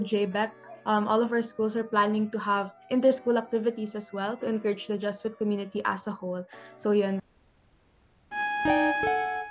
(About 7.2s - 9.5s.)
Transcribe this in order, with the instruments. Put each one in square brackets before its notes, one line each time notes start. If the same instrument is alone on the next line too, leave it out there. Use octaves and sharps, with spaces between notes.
[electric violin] G#5
[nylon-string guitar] D#4 D5 G5
A4 F#5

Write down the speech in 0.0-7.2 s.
JBEC um, all of our schools are planning to have inter-school activities as well to encourage the Jesuit community as a whole. So yun,